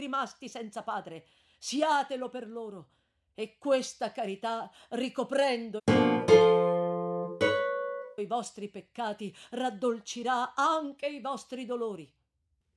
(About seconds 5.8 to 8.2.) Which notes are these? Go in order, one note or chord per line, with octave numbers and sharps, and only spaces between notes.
B2 F3 A#3 D4
F3 F4 A4 C5
B4 C#5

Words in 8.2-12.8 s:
i vostri peccati, raddolcirà anche i vostri dolori.